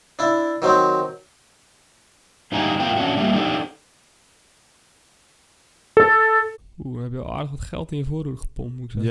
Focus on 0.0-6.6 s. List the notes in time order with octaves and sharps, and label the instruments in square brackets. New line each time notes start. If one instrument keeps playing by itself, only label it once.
[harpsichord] D4 E4
D#3 F#3 C4
[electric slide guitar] G2 D3 D#4 G4 G#5 A#5
G2 A3 B3 F4 A#4 G5
B2 C#4 D4 F#4
G3 A3 A#3 F4 G4
D4 D#4 G4 A4
[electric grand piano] A4